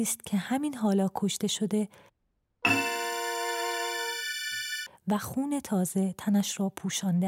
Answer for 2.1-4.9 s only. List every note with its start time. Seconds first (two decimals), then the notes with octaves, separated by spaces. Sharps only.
2.65 F4 A#4 F#6 A6 D7 E7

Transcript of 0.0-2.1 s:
است که همین حالا کشته شده